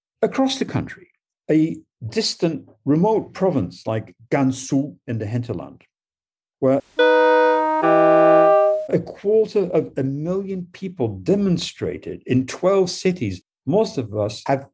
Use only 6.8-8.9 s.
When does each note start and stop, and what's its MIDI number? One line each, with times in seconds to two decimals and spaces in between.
6.99 7.79 63
6.99 7.61 71
7.83 8.45 52
7.83 8.75 67
7.83 8.84 75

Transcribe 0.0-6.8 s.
across the country, a distant, remote province like Gansu in the hinterland, where